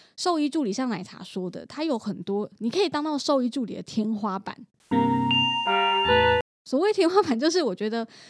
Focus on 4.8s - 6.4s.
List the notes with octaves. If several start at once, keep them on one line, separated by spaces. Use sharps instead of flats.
G2 C3 A#3 A#5
F7
G3 F5 A#5
E2 A2 B4 A5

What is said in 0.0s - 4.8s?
兽医助理像奶茶说的，他有很多你可以当到兽医助理的天花板。